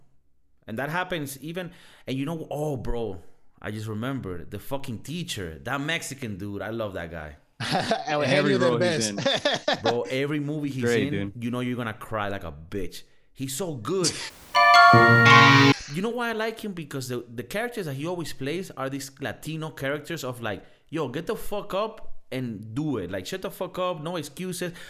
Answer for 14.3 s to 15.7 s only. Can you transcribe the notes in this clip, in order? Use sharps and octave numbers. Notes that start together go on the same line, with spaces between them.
D5 F5 B5
F5 C#6 F6
A#2 A#4
C#3 C6 C#6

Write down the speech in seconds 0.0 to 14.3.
and that happens even. And you know, oh, bro. I just remembered the fucking teacher, that Mexican dude. I love that guy, and we Every you the role he's best. in. bro. Every movie he's Great, in, dude. you know you're gonna cry like a bitch. He's so good.